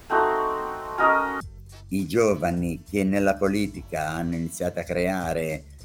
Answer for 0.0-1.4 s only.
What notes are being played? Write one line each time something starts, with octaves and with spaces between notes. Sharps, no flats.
A3 C4 D#4 F#4
C#4 F#4 A#4 D#5